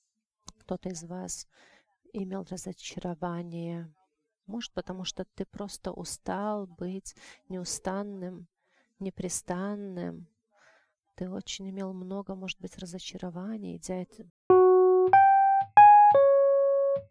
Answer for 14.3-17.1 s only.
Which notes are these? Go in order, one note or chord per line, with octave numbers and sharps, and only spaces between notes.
F#4
G5
G#5
C#5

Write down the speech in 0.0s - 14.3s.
кто-то из вас имел разочарование, может, потому что ты просто устал быть неустанным, непрестанным. Ты очень имел много, может быть, разочарований, идя